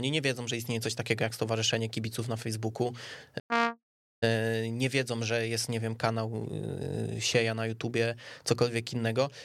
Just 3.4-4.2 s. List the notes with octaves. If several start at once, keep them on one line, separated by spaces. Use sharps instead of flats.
A#3